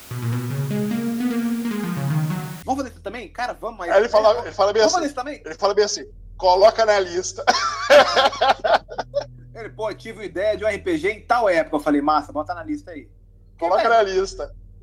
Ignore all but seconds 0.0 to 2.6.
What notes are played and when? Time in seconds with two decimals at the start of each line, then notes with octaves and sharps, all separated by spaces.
0.11 B2
0.22 A#2
0.32 B2
0.50 C#3
0.71 G#3
0.91 A#3
1.20 B3
1.31 A#3
1.65 A#3
1.71 G#3
1.83 F3
1.97 C#3
2.10 D#3
2.30 F#3